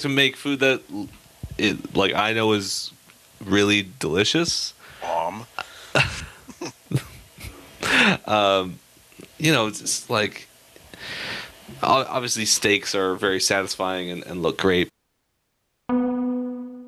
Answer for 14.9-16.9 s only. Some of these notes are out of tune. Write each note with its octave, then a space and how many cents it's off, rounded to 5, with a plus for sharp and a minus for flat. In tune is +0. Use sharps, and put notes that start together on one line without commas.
B3 +15